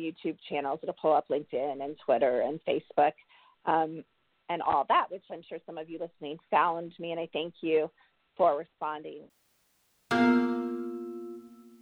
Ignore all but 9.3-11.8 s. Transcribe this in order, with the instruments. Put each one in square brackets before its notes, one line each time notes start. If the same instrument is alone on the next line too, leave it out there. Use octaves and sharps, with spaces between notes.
[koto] A#3 F5 [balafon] B3 [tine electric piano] F4 E6